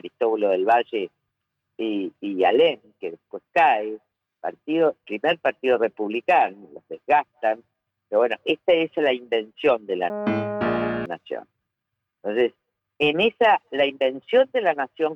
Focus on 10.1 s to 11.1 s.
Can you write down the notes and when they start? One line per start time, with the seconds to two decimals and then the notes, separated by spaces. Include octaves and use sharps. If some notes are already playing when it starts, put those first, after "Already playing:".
Already playing: G#3
10.27 A2
10.61 A#1 A#2